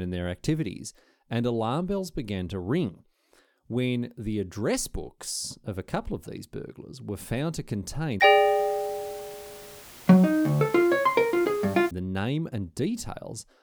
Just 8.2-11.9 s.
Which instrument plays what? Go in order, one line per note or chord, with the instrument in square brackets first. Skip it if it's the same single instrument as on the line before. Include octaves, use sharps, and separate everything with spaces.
[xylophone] G#4 D5 G5 A#6
[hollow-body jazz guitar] F#3
D#4
D2
A4
F4
C#5
C6
A#4
F4
G#4
G2
F4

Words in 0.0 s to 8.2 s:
and their activities, and alarm bells began to ring when the address books of a couple of these burglars were found to contain